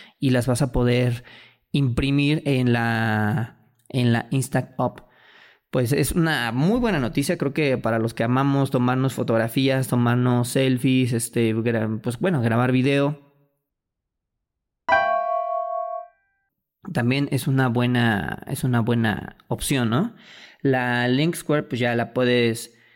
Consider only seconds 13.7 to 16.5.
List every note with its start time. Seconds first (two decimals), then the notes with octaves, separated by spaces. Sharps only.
14.89 E5 F5 G5 B5 C#6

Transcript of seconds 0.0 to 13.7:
y las vas a poder imprimir en la, en la Instax Up pues es una muy buena noticia, creo que para los que amamos tomarnos fotografías, tomarnos selfies, este, pues bueno, grabar video,